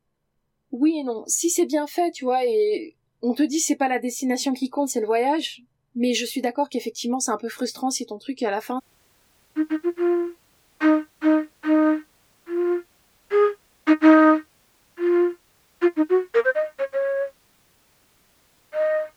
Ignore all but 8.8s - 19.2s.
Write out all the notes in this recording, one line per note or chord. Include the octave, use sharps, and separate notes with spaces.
D#4
D#4
F4
F4
D#4
D#4
D#4
F4
G#4
D#4
D#4
F4
F4
D#4
F#4
A#4
C5
D#5
C#5
C#5
D#5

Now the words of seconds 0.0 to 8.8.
oui et non. Si c'est bien fait, tu vois, et on te dit c'est pas la destination qui compte, c'est le voyage. Mais je suis d'accord qu'effectivement, c'est un peu frustrant si ton truc à la fin,